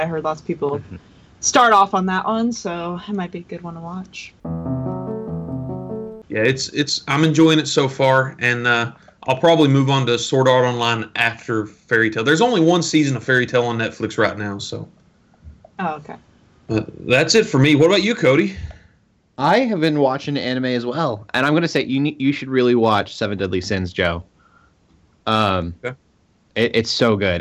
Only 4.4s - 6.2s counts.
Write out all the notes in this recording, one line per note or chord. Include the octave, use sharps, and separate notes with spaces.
E2
C3
F#3
A3
E2
C3
F#3
A3